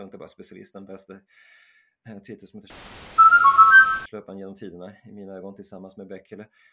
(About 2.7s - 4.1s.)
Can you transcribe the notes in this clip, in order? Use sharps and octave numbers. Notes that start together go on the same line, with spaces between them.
E6
F6
C#6
E6
G6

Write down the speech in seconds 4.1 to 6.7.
löparen genom tiderna i mina ögon tillsammans med Bekele